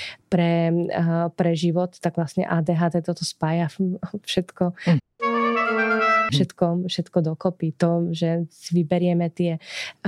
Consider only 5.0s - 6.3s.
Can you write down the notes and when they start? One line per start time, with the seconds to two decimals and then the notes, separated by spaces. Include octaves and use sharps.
5.22 A#3 C#5
5.33 D5
5.39 C#5
5.44 D5
5.56 E5
5.66 A3 F5
5.78 G5
5.90 F5
6.00 E5